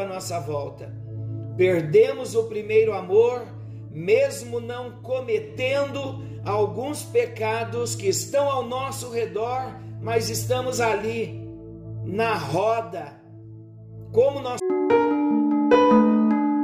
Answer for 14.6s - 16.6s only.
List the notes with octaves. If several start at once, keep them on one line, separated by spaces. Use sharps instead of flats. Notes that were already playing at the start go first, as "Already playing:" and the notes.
Already playing: F#4
D4
D4 A#4
D4
A3
D4
D4 B4
A3
D4
D4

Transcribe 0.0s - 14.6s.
à nossa volta. Perdemos o primeiro amor, mesmo não cometendo alguns pecados que estão ao nosso redor, mas estamos ali na roda, como nós